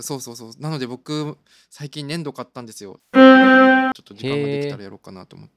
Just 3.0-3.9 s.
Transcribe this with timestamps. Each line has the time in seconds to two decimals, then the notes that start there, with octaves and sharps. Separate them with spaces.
3.15 C4
3.45 C4